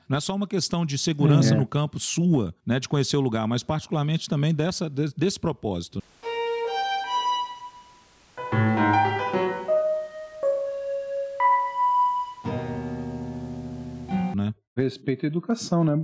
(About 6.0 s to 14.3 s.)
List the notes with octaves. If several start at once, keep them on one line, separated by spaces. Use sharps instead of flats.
A#4
G5
B5
B4
A2
G#2
G5
G4
B4
F#3
D#5
C#5
B5
D#2 B2 A#4 C#5 D#5
F3 F#3 G5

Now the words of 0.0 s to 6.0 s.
Não é só uma questão de segurança É. no campo sua, né, de conhecer o lugar, mas particularmente também dessa, de- desse propósito,